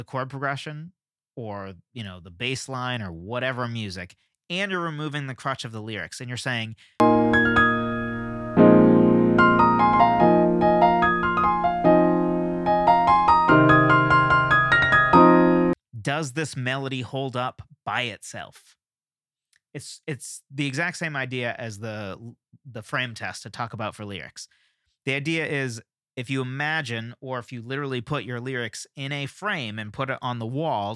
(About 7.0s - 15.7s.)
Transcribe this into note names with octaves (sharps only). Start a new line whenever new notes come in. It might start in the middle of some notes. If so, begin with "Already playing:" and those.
Already playing: A#2 A#3 D#4 G#5 C6
G#6
F6
D#6 G#6
A#2 F3 G#3 C4 D#4
C6 F6
A#5 D#6
G#5 C6
C6
F5 A#5
F3 A#3 D#4 D#5 G#5
D#5 G#5
F5 A#5
D#6 G#6
C6 F6
D#6
G#5 C6
F5
F3 C4 D#4 D#5 G#5
D#5 G#5
F5 A#5
G#5 C6
A#5 D#6
C3 D#3 C4 D#4 C6 F6
D#6 G#6
C6 F6
C6 F6
C6 F6
D#6 G#6
F6 A#6
A#6
D#6 G#6
F3 C4 D#4 A#5 D#6